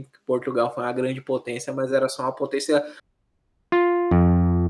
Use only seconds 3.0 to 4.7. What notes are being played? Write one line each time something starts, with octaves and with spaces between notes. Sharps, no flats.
F4
F2